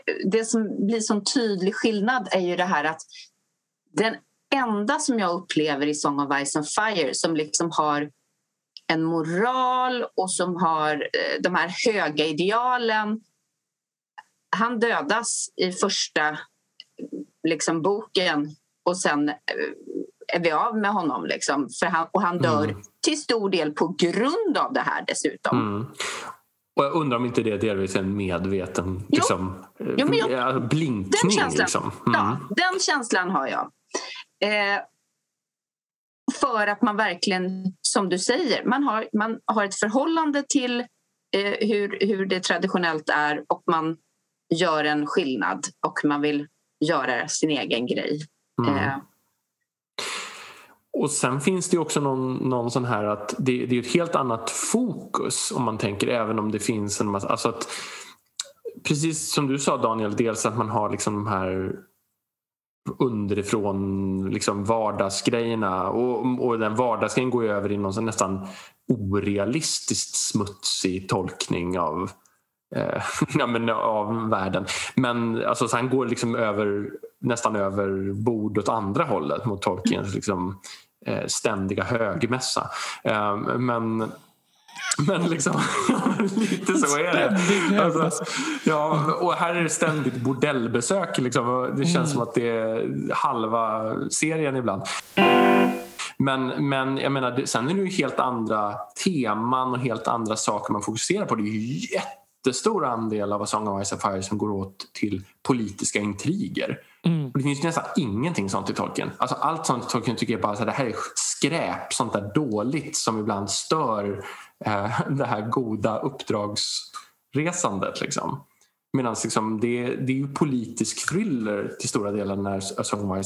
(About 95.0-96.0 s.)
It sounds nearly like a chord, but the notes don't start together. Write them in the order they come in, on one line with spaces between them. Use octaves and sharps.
G3 F4 B3